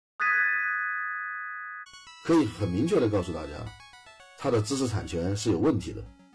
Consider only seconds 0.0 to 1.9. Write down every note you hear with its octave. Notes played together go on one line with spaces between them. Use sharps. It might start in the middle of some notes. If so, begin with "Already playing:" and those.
D#6 F#6 G#6 A6 B6 D#7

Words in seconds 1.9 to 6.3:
可以很明确的告诉大家，它的知识产权是有问题的。